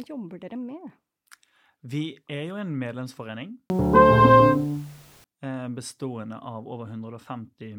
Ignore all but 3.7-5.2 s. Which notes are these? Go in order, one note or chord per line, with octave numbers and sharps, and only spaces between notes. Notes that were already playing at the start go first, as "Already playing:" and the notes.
Already playing: F#3
D2
A3 C5
A#1
C4
D3
D3